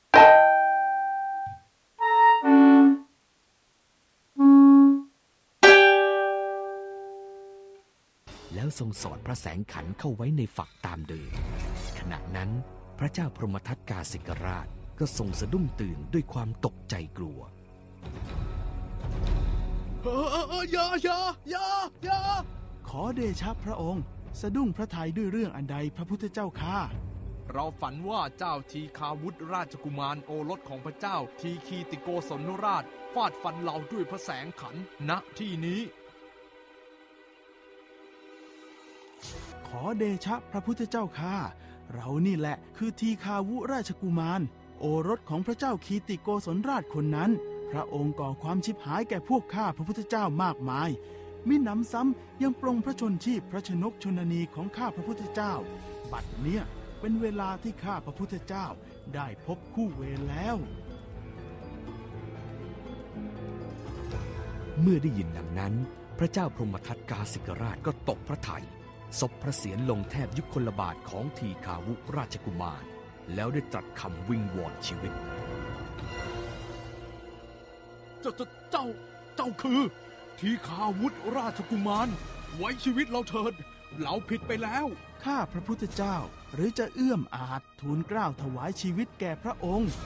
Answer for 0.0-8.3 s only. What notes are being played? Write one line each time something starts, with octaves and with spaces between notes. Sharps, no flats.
E4 D#5 G5 A5
A4 A#5
C#4 D4 F#4 A4
C#4
G4 D5 G5 G#5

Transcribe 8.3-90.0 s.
แล้วทรงสอดพระแสงขันเข้าไว้ในฝักตามเดิมขณะนั้นพระเจ้าพรหมทัตกาสิกราชก็ทรงสะดุ้งตื่นด้วยความตกใจกลัวเออเออเอออย่าอย่าอย่าอย่าขอเดชะพระองค์สะดุ้งพระทัยด้วยเรื่องอันใดพระพุทธเจ้าข้าเราฝันว่าเจ้าทีคาวุธราชกุมารโอรสของพระเจ้า ทีคีติโกศลราช ฟาดฟันเราด้วยพระแสงขันณที่นี้ขอเดชะพระพุทธเจ้าข้าเรานี่แหละคือทีคาวุราชกุมารโอรสของพระเจ้าคีติโกศลราชคนนั้นพระองค์ก่อความชิบหายแก่พวกข้าพระพุทธเจ้ามากมายมิหนำซ้ำยังปรงพระชนชีพพระชนกชนนีของข้าพระพุทธเจ้าบัดเนี้ยเป็นเวลาที่ข้าพระพุทธเจ้าได้พบคู่เวรแล้วเมื่อได้ยินดังนั้นพระเจ้าพรหมทัตกาสิกราชก็ตกพระทัยศพพระเศียรลงแทบยุคลบาทของทีคาวุราชกุมารแล้วได้ตรัสคำวิงวอนชีวิตเจ้าเจ้าเจ้าเจ้าคือทีคาวุธราชกุมารไว้ชีวิตเราเถิดเราผิดไปแล้วข้าพระพุทธเจ้าหรือจะเอื้อมอาจทูลเกล้าวถวายชีวิตแก่พระองค์